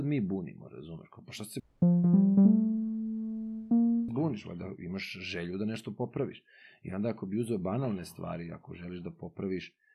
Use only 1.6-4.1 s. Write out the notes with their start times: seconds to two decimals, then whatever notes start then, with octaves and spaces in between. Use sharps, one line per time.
1.82 F3
2.04 F3
2.13 G3
2.37 G3
2.45 A3
3.71 A#3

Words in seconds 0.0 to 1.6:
mi bunimo, razumeš? Kao, pa šta se